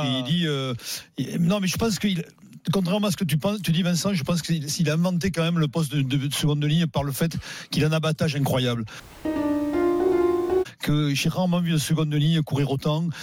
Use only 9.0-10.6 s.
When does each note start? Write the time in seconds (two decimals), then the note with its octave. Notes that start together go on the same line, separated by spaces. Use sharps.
9.25 D#4
9.36 D4
9.73 F4
10.00 F#4
10.12 F4
10.50 F#4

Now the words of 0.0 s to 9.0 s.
dit. euh, il- non, mais je pense qu'il. Contrairement à ce que tu penses, tu dis Vincent, je pense qu'il il a inventé quand même le poste de, de- de seconde ligne par le fait qu'il a un abattage incroyable.